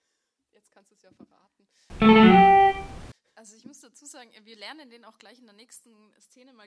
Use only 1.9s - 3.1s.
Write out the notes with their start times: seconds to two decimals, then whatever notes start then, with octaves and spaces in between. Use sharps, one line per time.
2.02 A3
2.09 A4
2.16 A3
2.23 F#3
2.30 G4